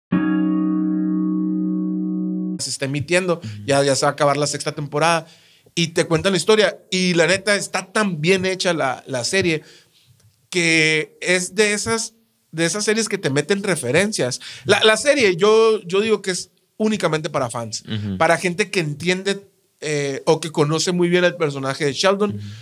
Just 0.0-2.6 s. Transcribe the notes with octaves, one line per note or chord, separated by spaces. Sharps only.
F#3 C#4 D#4